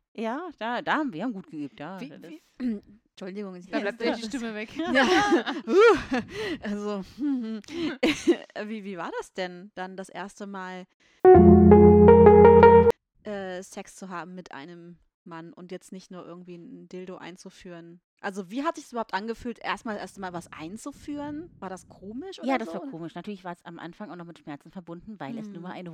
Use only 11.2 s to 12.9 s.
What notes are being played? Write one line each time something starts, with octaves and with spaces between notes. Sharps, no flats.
F#4
F2 F3 G#3 F4
G#4
A#4
G#4
A#4
A#4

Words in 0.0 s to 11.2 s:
ja, da, da haben wir haben gut geübt. Ja. Wie- Entschuldigung. ich- Da bleibt gleich die Stimme weg. Ja. Uh, also, wie, wie war das denn, dann das erste Mal